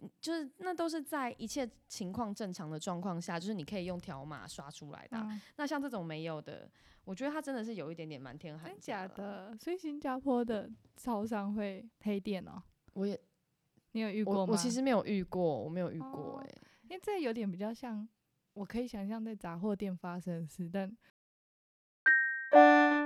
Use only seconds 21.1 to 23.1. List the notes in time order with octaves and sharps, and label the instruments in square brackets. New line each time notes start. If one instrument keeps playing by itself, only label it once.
[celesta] G6 A#6
[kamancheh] D4 [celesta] D5 F#5